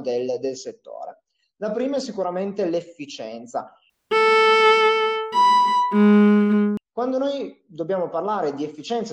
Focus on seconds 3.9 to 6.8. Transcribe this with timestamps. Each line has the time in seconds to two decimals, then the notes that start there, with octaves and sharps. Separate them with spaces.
4.12 A4
5.33 B5
5.93 G#3